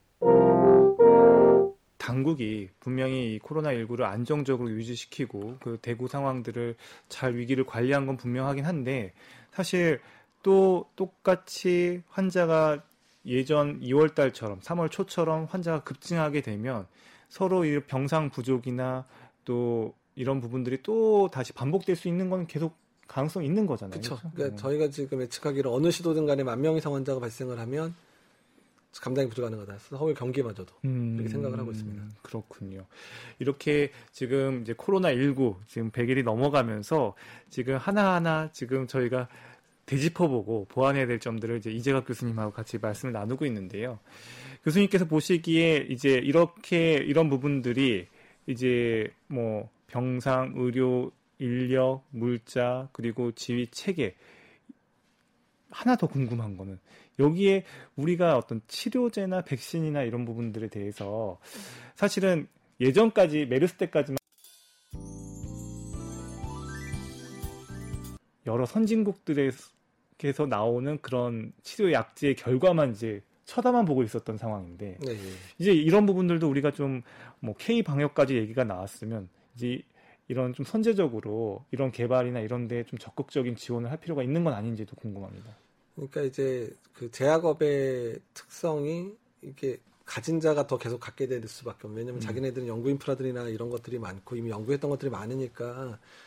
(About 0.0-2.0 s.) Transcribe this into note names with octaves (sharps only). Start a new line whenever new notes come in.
C2 C3 F3 A#4
G4
F2 C3 A#3 A#4
G4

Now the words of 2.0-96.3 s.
당국이 분명히 이 코로나19를 안정적으로 유지시키고 그 대구 상황들을 잘 위기를 관리한 건 분명하긴 한데 사실 또 똑같이 환자가 예전 2월 달처럼 3월 초처럼 환자가 급증하게 되면 서로 이 병상 부족이나 또 이런 부분들이 또 다시 반복될 수 있는 건 계속 가능성 있는 거잖아요. 그렇죠. 그러니까 저희가 지금 예측하기로 어느 시도든 간에 만명 이상 환자가 발생을 하면 감당이 불가능하다. 서울 경기마저도 음, 이렇게 생각을 하고 있습니다. 그렇군요. 이렇게 지금 이제 코로나 19 지금 100일이 넘어가면서 지금 하나하나 지금 저희가 되짚어보고 보완해야 될 점들을 이제 이재갑 교수님하고 같이 말씀을 나누고 있는데요. 교수님께서 보시기에 이제 이렇게 이런 부분들이 이제 뭐 병상, 의료, 인력, 물자, 그리고 지휘 체계 하나 더 궁금한 거는 여기에 우리가 어떤 치료제나 백신이나 이런 부분들에 대해서 사실은 예전까지 메르스 때까지만 여러 선진국들 에서 나오는 그런 치료 약제의 결과만 이제 쳐다만 보고 있었던 상황인데 네, 네. 이제 이런 부분들도 우리가 좀뭐 K 방역까지 얘기가 나왔으면 이제 이런 좀 선제적으로 이런 개발이나 이런 데좀 적극적인 지원을 할 필요가 있는 건 아닌지도 궁금합니다. 그러니까 이제 그 제약업의 특성이 이게 가진 자가 더 계속 갖게 될 수밖에 없는 왜냐면 음. 자기네들은 연구 인프라들이나 이런 것들이 많고 이미 연구했던 것들이 많으니까